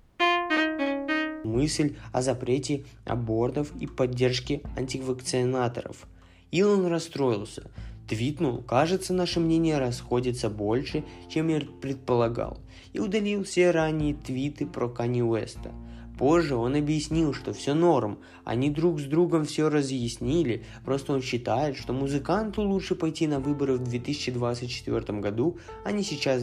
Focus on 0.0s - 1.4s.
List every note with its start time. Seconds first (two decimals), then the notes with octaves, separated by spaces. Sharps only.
0.20 F4
0.50 D#4
0.79 C#4
1.08 D#4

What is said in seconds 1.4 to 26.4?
мысль о запрете абортов и поддержке антивакцинаторов. Илон расстроился. Твитнул, кажется, наше мнение расходится больше, чем я предполагал, и удалил все ранние твиты про Канье Уэста– Позже он объяснил, что все норм, они друг с другом все разъяснили, просто он считает, что музыканту лучше пойти на выборы в 2024 году, а не сейчас